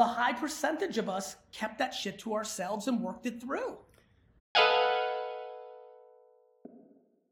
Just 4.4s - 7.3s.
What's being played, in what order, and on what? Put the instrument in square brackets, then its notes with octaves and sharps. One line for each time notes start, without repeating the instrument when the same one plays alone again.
[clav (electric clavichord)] A4 B4 D#5 F5 F#5 G#5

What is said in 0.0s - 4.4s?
high percentage of us kept that shit to ourselves and worked it through.